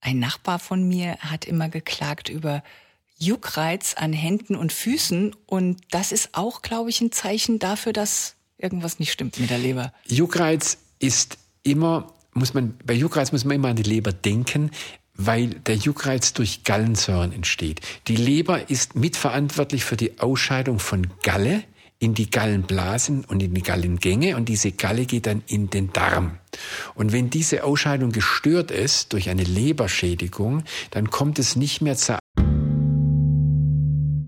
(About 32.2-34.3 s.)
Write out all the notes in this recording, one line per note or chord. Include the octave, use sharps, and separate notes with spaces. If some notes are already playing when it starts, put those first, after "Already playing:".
D2 B3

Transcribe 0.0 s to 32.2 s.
Ein Nachbar von mir hat immer geklagt über Juckreiz an Händen und Füßen und das ist auch, glaube ich, ein Zeichen dafür, dass irgendwas nicht stimmt mit der Leber. Juckreiz ist immer, muss man, bei Juckreiz muss man immer an die Leber denken, weil der Juckreiz durch Gallensäuren entsteht. Die Leber ist mitverantwortlich für die Ausscheidung von Galle in die Gallenblasen und in die Gallengänge und diese Galle geht dann in den Darm. Und wenn diese Ausscheidung gestört ist durch eine Leberschädigung, dann kommt es nicht mehr zu